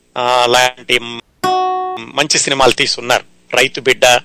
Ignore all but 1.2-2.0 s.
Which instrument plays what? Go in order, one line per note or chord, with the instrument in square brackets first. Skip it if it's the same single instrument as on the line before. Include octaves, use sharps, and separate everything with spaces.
[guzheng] F#4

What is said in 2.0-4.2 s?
మంచి సినిమాలు తీసున్నారు రైతు బిడ్డ